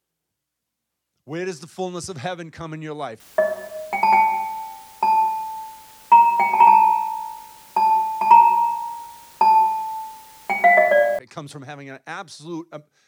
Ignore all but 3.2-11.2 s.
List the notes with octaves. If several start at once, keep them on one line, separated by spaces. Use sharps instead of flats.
D#5
G5
A5
G5
A5
A#5
G5
A5
A#5
A5
A5
A5
A#5
A5
G5
F5
D#5
D5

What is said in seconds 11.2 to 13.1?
It comes from having an absolute a,